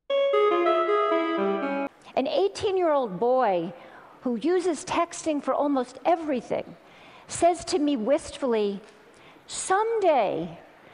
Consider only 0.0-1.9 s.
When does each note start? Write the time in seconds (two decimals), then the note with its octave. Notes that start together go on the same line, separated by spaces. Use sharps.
0.10 C#5
0.33 G#4
0.51 F4
0.66 E5
0.88 G#4
1.11 E4
1.38 G3
1.62 C#4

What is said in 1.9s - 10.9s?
An 18 year old boy who uses texting for almost everything says to me wistfully, Someday,